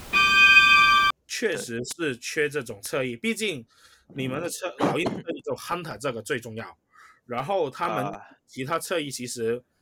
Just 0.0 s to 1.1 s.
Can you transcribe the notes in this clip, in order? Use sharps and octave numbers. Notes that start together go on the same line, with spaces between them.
D6 G6 D#7